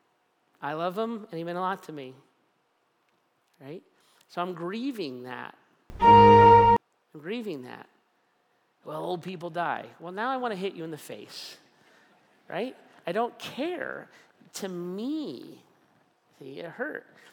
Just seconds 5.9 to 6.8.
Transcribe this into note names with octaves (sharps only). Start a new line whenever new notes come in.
G#2 A#4 A#5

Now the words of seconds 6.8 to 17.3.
I'm grieving that. Well, old people die. Well, now I want to hit you in the face. Right? I don't care. To me, see, it hurt.